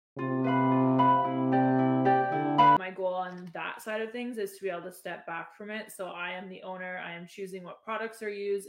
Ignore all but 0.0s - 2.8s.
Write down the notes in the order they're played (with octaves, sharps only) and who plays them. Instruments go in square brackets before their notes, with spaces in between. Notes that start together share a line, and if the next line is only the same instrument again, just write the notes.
[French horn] C3 [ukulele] F4
[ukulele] B4 F5 B5
F4
B4 F5 B5
[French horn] C3 [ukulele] E4
[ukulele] G4 D5
E4
G4 D5
[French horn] D3 [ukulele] E4
[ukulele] B4 F5 B5